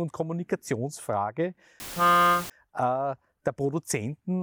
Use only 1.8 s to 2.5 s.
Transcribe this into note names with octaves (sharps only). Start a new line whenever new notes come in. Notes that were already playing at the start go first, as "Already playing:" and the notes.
F3